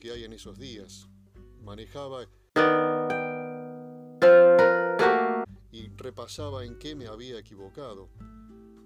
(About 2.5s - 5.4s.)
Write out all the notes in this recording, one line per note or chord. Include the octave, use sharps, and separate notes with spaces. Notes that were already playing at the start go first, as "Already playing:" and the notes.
D#3 B3 D5
G5
F3 C4 F4
A#4 B4
A3 A#3 F#4 G4